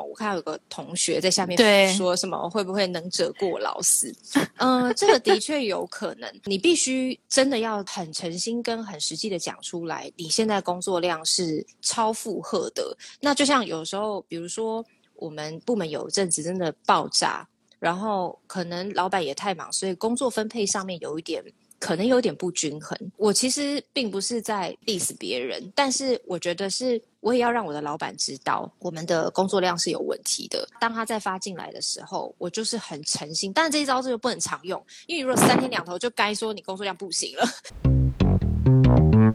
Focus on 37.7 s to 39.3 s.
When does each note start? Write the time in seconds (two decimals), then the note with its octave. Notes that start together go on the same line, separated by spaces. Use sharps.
37.85 C2
38.20 F#1
38.41 D#1
38.66 C3
38.84 B1
38.97 D#2
39.13 A2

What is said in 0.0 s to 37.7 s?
我看有个同学在下面说什么会不会能者过劳死？嗯，这个的确有可能。你必须真的要很诚心跟很实际的讲出来，你现在工作量是超负荷的。那就像有时候，比如说我们部门有一阵子真的爆炸。然后可能老板也太忙，所以工作分配上面有一点可能有点不均衡。我其实并不是在 diss 别人，但是我觉得是我也要让我的老板知道我们的工作量是有问题的。当他再发进来的时候，我就是很诚心。但这一招这就不能常用，因为如果三天两头就该说你工作量不行了，